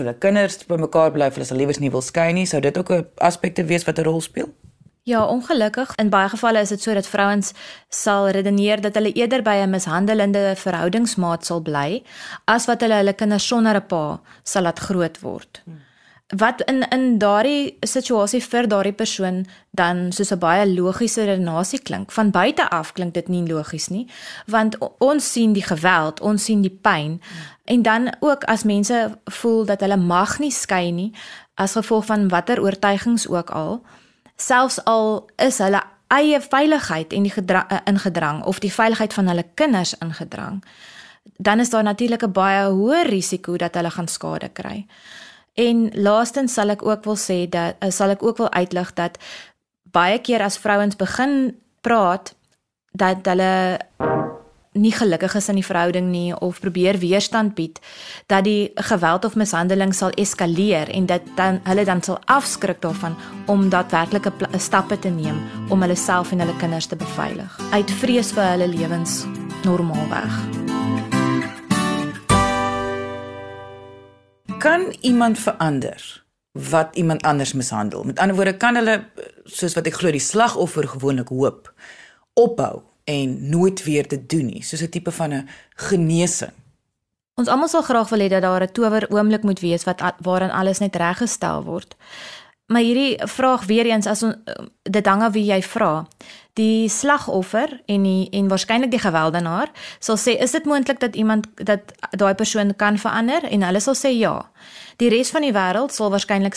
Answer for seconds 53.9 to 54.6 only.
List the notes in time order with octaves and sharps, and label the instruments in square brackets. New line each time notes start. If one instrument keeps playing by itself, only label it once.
[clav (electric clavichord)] C3 D#3 A#3